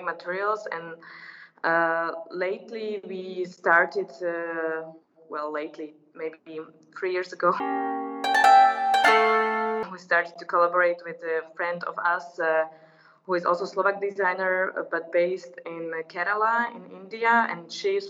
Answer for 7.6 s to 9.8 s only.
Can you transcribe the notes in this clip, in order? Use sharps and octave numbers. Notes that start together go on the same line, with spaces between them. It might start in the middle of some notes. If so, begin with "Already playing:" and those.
Already playing: A#3 C#4 G4
G5
A5
E5 G5
G5
A3 E4 A4 F5 A5